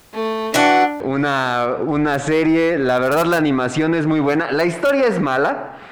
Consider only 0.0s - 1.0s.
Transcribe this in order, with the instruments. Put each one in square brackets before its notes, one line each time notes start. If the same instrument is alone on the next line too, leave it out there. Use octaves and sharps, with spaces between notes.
[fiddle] A3
[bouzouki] E3 F#4 F#5 [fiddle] D4